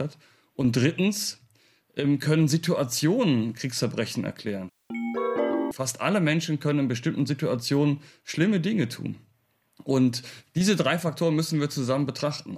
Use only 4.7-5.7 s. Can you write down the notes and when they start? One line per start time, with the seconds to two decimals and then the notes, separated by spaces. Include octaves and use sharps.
4.90 A#3 C#7
5.14 G4 A#4 B4 B5 C#6
5.36 A#3 C#4 F4 A#4 D5 A5
5.51 C#4 E4